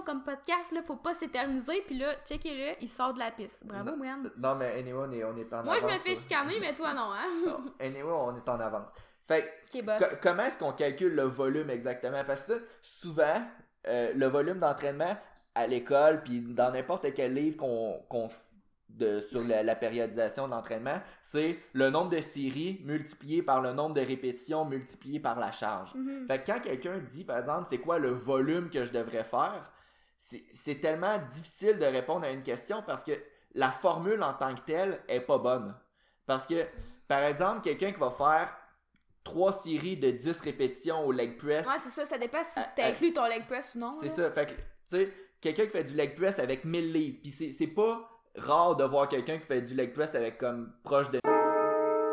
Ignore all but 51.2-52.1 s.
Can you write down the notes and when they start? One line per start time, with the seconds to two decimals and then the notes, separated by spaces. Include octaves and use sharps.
51.24 A4
51.27 D#4
51.30 G#4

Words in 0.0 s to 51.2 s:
comme podcast, là, faut pas s'éterniser. Puis là, checkez-le, il sort de la piste. Bravo, Brian. Non, mais anyway, on est, on est en Moi, je me avance, fais chicaner, mais toi, non, hein? Non, Anyway, on est en avance. Fait que, ok, boss. co- comment est-ce qu'on calcule le volume exactement? Parce que souvent, euh, le volume d'entraînement à l'école, puis dans n'importe quel livre qu'on qu'on de sur la, la périodisation d'entraînement, c'est le nombre de séries multiplié par le nombre de répétitions multiplié par la charge. Mhm. Fait que quand quelqu'un dit, par exemple, c'est quoi le volume que je devrais faire, c'est c'est tellement difficile de répondre à une question parce que la formule en tant que telle est pas bonne. Parce que, par exemple, quelqu'un qui va faire trois séries de 10 répétitions au leg press, Ouais, c'est ça, ça dépend si Ah, ah. t'inclus ton leg press ou non. c'est ça. Fait que, tu sais, quelqu'un qui fait du leg press avec 1000 livres, puis c'est c'est pas rare de voir quelqu'un qui fait du leg press avec comme proche de